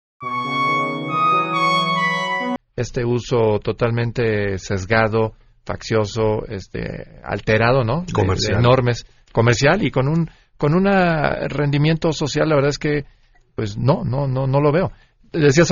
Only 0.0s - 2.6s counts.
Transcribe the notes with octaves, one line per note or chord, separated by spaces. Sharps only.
B2 C#6
C#3
D#3
E3 D#6
F#3
C#6
B5
B3